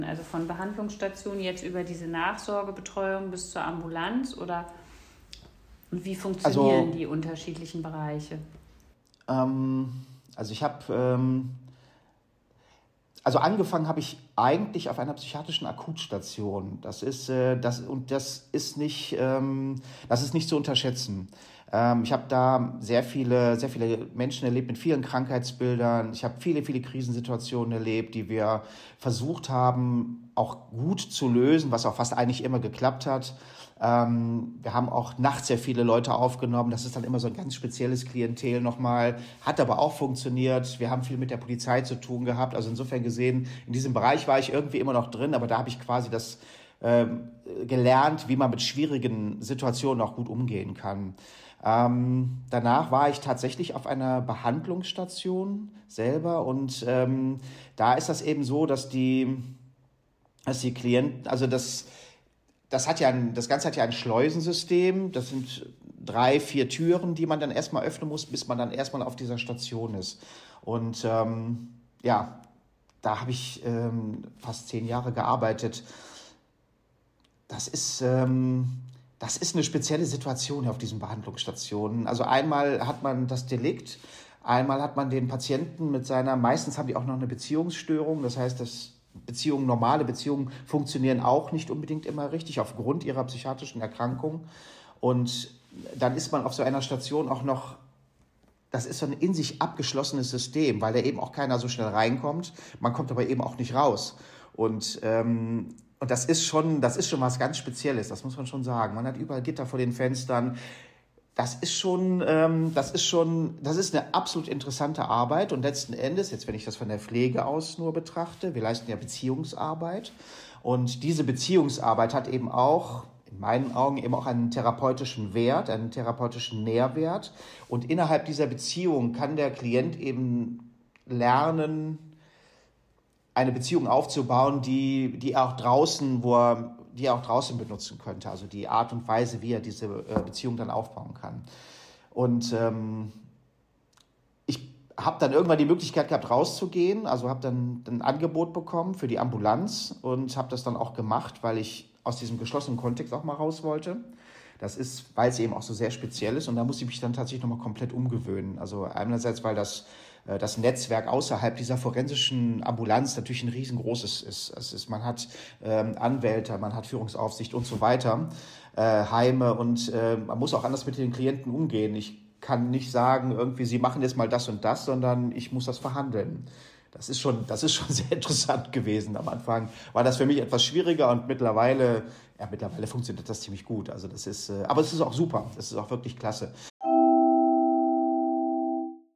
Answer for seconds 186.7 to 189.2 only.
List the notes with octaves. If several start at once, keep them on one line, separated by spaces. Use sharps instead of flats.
C4 E4 E5 F#5 G5